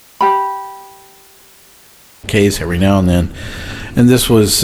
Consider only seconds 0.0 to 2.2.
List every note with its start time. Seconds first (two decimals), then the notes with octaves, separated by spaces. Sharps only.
0.21 G4 B5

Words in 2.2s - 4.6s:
case every now and then. And this was